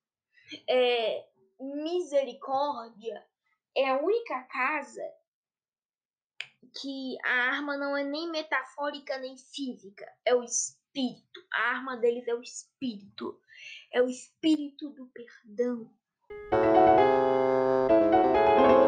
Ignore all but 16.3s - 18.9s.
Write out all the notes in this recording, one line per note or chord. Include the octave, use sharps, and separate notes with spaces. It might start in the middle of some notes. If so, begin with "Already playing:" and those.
Already playing: G#4
A2 F#4 F#5
E4 E5
F#4 F#5
F#4 F#5
C3 G#4 G#5
A2 E4 E5
G#2
A2 F#4 F#5
C3
A2 G#4 G#5
G#4 G#5
C4 C5
C#5
C4 C5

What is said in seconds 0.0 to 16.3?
É, misericórdia é a única casa que a arma não é nem metafórica nem física. É o espírito. A arma deles é o espírito. É o espírito do perdão.